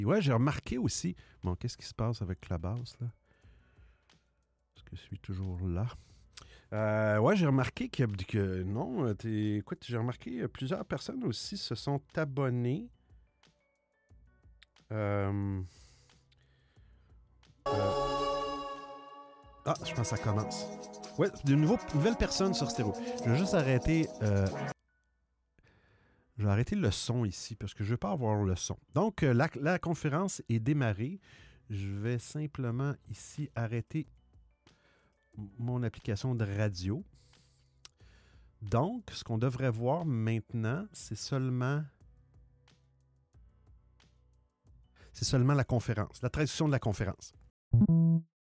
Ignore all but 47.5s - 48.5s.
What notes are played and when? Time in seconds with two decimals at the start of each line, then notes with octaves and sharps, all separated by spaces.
47.73 A#2
47.81 G#3
47.88 E3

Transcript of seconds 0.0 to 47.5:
Ouais, j'ai remarqué aussi. Bon, qu'est-ce qui se passe avec la base là? Est-ce que je suis toujours là euh, ouais, j'ai remarqué que, non, euh, écoute, j'ai remarqué euh, plusieurs personnes aussi se sont abonnées. Euh, ah, je pense que ça commence. Ouais, de nouveau, nouvelles personnes sur stéréo. Je vais juste arrêter. Je vais arrêter le son ici parce que je ne veux pas avoir le son. Donc, la, la conférence est démarrée. Je vais simplement ici arrêter mon application de radio. Donc, ce qu'on devrait voir maintenant, c'est seulement. C'est seulement la conférence, la traduction de la conférence.